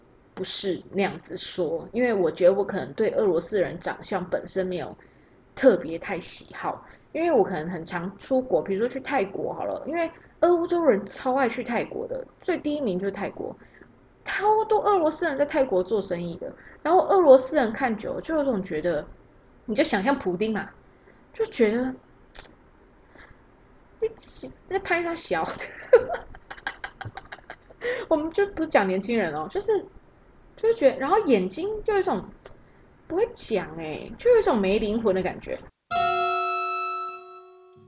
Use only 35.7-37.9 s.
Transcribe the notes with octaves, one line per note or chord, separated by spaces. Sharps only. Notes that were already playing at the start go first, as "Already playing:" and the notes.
F#4 F5 E6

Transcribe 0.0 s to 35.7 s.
不是那样子说，因为我觉得我可能对俄罗斯人长相本身没有特别太喜好，因为我可能很常出国，比如说去泰国好了，因为欧洲人超爱去泰国的，最第一名就是泰国，超多俄罗斯人在泰国做生意的，然后俄罗斯人看久了就有种觉得，你就想象普丁嘛，就觉得你在拍他小的。我们就不讲年轻人哦，就是就会觉得，然后眼睛就有一种不会讲哎，就有一种没灵魂的感觉。